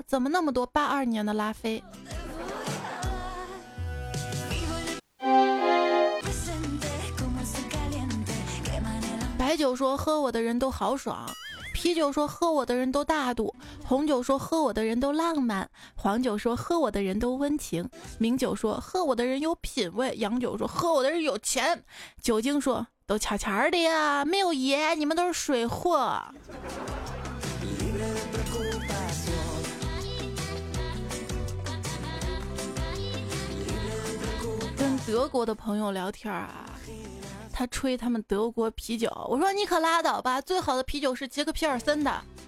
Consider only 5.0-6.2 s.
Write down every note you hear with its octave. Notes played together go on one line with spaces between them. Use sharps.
C4 G4 G5
C4 F4 G#4 D#5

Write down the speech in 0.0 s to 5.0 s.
怎么那么多八二年的拉菲？”